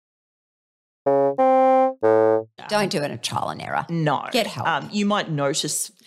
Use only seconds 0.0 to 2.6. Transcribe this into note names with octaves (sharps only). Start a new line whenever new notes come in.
C#3
C4
A2